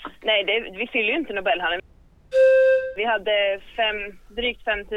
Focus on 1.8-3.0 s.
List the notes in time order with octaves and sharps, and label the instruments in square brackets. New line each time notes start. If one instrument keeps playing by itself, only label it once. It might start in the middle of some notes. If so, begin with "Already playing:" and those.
[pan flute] C5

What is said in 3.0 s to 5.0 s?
Vi hade fem, drygt 5